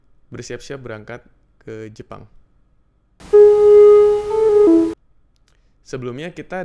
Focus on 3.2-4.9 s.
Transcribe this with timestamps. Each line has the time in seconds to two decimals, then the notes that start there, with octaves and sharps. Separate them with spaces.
3.33 G#4
4.30 A4
4.49 G#4
4.67 E4